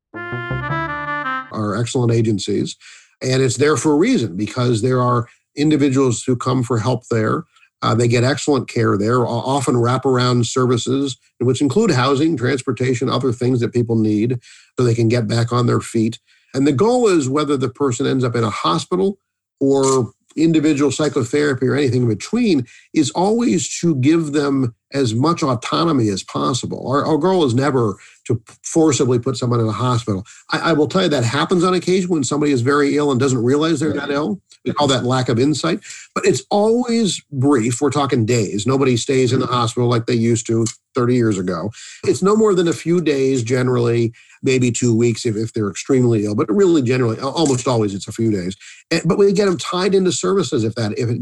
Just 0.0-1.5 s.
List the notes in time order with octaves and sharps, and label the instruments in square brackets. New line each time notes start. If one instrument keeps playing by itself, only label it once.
[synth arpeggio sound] A2 [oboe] F4
[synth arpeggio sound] B2
C2 C3
[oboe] D4
[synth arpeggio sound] D2 D3 [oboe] E4
[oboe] D4
D4
C4